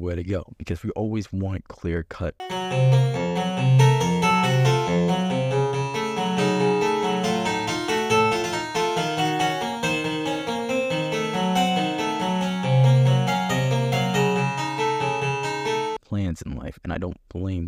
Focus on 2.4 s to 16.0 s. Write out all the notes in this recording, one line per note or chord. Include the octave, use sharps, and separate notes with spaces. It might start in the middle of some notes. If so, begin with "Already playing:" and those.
Already playing: F#4
F#3
C3
A#3
F2
F#3
C3
A3 A#4
F2 A#4
F#3 A4
C3 F#4
A3 F4
F2
F#3
C3
C#3
C#3
A3
F#3
C#3 D#4
C#3
A3
F#3
A2 F4
A2 D#4
D#4 F4
A3 F#4
A2 A4
A2 F4
F4
D#4
A3 F4
D#3 F4
D#3 F#4
C#4 F#4
A#3
D#3 C5
D#3
C#4
A#3
C4
D#3
A3
F#3
C4 F#5
D#3
A3
F#3
C#4
C3
A#3
F#3
C#4 F5
C3 D#5
A#3
F#3 F5
C#3 D#5
C#3
D#4
A3
C#3
C#3
D#4
A3